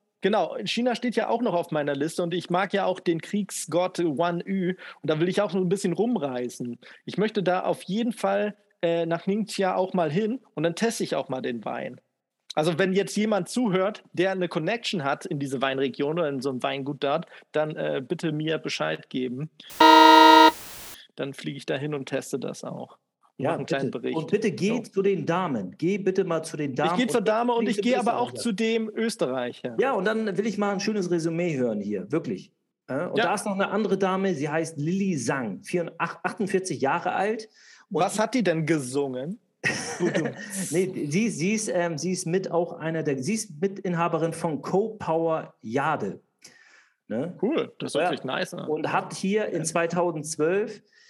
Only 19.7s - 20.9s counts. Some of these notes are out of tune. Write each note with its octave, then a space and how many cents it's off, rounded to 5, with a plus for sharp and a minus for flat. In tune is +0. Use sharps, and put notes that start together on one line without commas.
D#4 +45 A#4 +0 B5 +0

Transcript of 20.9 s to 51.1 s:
Dann fliege ich da hin und teste das auch. Ja, einen kleinen Bericht. Und bitte geh so. zu den Damen. Geh bitte mal zu den Damen. Ich gehe zur Dame und, und ich gehe aber auch zu dem Österreicher. Ja, und dann will ich mal ein schönes Resümee hören hier, wirklich. Und ja. da ist noch eine andere Dame, sie heißt Lilly Sang, 48 Jahre alt. Was hat die denn gesungen? nee, sie, sie, ist, ähm, sie ist mit auch einer der, sie ist Mitinhaberin von Co-Power Jade. Ne? Cool, das ist ja. wirklich nice. Ne? Und hat hier in 2012